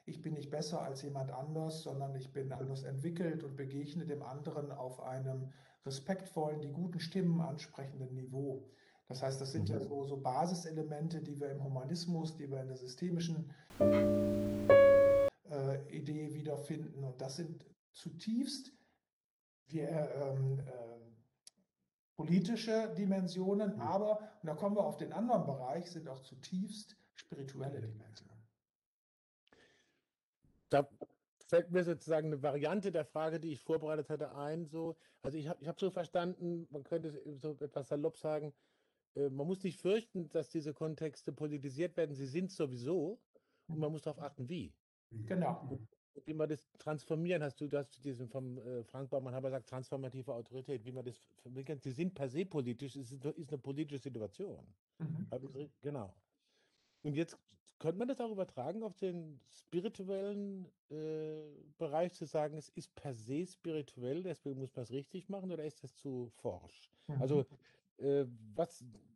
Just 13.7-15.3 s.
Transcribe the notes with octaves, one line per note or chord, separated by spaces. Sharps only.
G#2 G#3 D4 F4 D5
C#5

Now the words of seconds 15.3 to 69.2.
äh, Idee wiederfinden. Und das sind zutiefst wir, ähm, äh, politische Dimensionen, mhm. aber, und da kommen wir auf den anderen Bereich, sind auch zutiefst spirituelle Dimensionen. Da fällt mir sozusagen eine Variante der Frage, die ich vorbereitet hatte, ein. So, also ich habe ich hab so verstanden, man könnte so etwas salopp sagen, äh, man muss nicht fürchten, dass diese Kontexte politisiert werden. Sie sind sowieso und man muss darauf achten, wie. Genau wie man das transformieren, hast du, du hast diesen vom äh, Frank Baumann Haber sagt, transformative Autorität, wie man das vermitteln Sie sind per se politisch, es ist, ist eine politische Situation. Mhm. Genau. Und jetzt könnte man das auch übertragen auf den spirituellen äh, Bereich, zu sagen, es ist per se spirituell, deswegen muss man es richtig machen, oder ist das zu forsch? Mhm. Also, äh, was